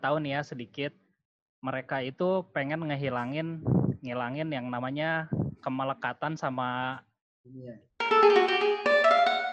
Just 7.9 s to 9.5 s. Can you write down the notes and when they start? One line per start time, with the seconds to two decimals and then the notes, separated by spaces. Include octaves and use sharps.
8.00 A#4
8.11 A4
8.23 G#4
8.30 G4
8.36 F#4
8.48 G4
8.61 G#4
8.86 D5
9.04 E5
9.11 F5
9.26 F#5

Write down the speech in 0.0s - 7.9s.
tahu nih ya sedikit mereka itu pengen ngehilangin ngilangin yang namanya kemelekatan sama Dunia.